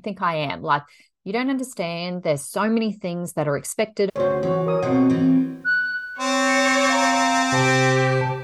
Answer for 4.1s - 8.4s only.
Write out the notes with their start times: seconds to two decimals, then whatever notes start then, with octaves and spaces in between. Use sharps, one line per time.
4.16 D2 C#3 F#4 C5 C#5
4.43 E3 F#4 C#5
4.66 A#4 C#5 D#6
4.82 B2 B3 C4 F#4 C5 F#5
5.10 E3 C4
5.65 F#6
6.19 C4 C#5
6.90 F5 A#5
7.52 C3 G4 C5 A5